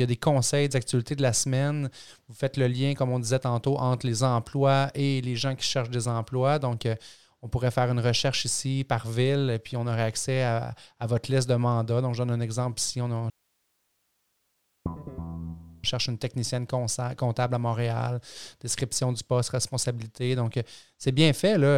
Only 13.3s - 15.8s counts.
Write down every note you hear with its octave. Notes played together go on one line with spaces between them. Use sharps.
E2
D3
C3
E2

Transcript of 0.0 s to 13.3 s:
il y a des conseils, des activités de la semaine. Vous faites le lien, comme on disait tantôt, entre les emplois et les gens qui cherchent des emplois. Donc, on pourrait faire une recherche ici par ville et puis on aurait accès à, votre liste de mandats. Donc, je donne un exemple ici. On,